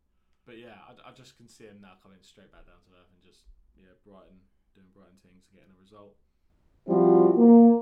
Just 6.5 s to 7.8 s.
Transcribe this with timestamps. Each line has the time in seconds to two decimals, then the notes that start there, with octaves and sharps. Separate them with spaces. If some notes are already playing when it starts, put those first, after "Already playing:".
6.88 F3 G3 C4 E4 F#4
7.37 A#3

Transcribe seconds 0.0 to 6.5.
but yeah, I, I just can see him now coming straight back down to earth and just yeah, Brighton doing Brighton things and getting a result.